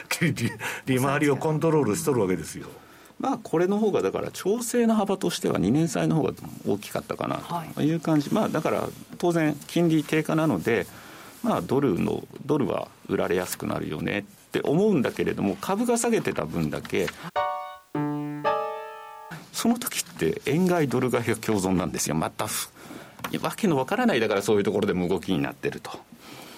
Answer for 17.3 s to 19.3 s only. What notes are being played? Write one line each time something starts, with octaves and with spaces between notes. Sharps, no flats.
D5 F#5 A#5 C#6
D3
A4 D5 D#5 G#5 A5